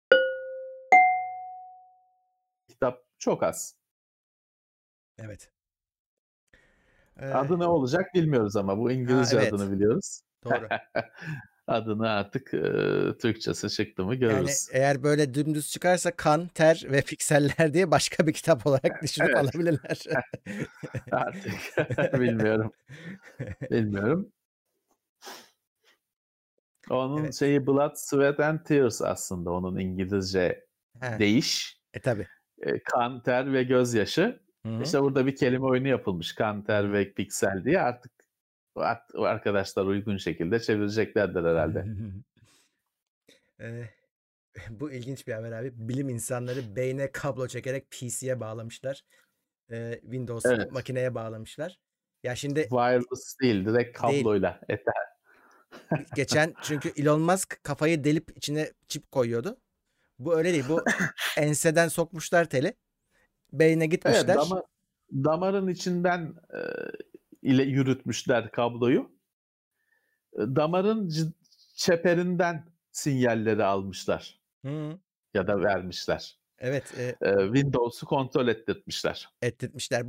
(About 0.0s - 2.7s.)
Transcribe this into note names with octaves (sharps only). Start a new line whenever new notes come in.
C5
F#5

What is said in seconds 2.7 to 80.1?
kitap çok az. Evet. Ee, Adı ne olacak bilmiyoruz ama bu İngilizce Ha, evet. adını biliyoruz. Doğru. adını artık e, Türkçesi çıktı mı görürüz. Yani eğer böyle dümdüz çıkarsa kan, ter ve pikseller diye başka bir kitap olarak düşünüp Evet. alabilirler. artık bilmiyorum. Bilmiyorum. Onun Evet. şeyi Blood, Sweat and Tears aslında onun İngilizce Ha, değiş. e tabi. E, kan, ter ve gözyaşı. İşte burada bir kelime oyunu yapılmış. Kan, ter ve piksel diye artık art- arkadaşlar uygun şekilde çevireceklerdir herhalde. Ee, bu ilginç bir haber abi. Bilim insanları beyne kablo çekerek PC'ye bağlamışlar. Ee, Windows Evet. makineye bağlamışlar. Ya şimdi Wireless değil, direkt kabloyla. Ether. Geçen çünkü Elon Musk kafayı delip içine çip koyuyordu. Bu öyle değil. Bu enseden sokmuşlar teli. Beyne Evet, gitmişler. dama- damarın içinden e, ile yürütmüşler kabloyu. E, Damarın çeperinden sinyalleri almışlar Hı, ya da vermişler. evet, e, E, Windows'u kontrol ettirtmişler. ettirtmişler.